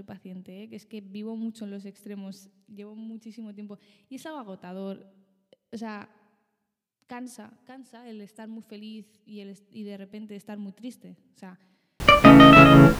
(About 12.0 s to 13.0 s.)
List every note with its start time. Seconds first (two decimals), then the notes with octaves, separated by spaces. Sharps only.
12.09 D5
12.24 C#3 E3 A3 C#4 D#5
12.40 D#5
12.53 C#3 E3 A3 C#4 E5
12.65 D#5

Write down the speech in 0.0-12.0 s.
paciente, ¿eh? que es que vivo mucho en los extremos, llevo muchísimo tiempo y es algo agotador. O sea, cansa, cansa el estar muy feliz y, el, y de repente estar muy triste. O sea,